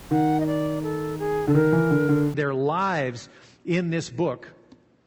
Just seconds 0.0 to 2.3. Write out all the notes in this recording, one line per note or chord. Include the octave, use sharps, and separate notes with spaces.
D#3 F#5
D#5
D5
A4
G#4
D3 A4
D#3 A#4
E3
D3
D3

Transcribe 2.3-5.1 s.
their lives in this book.